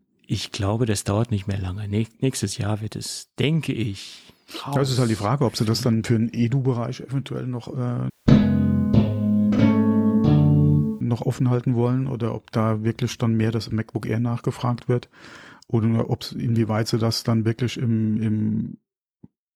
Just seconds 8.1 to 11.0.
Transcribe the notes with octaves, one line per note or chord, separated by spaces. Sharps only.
F#2 C#3 G#3 B3
G#2
B3
G#2 A3 C#4
F#2 D3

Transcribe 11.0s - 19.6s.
noch offen halten wollen oder ob da wirklich dann mehr das MacBook Air nachgefragt wird oder ob inwieweit sie das dann wirklich im, im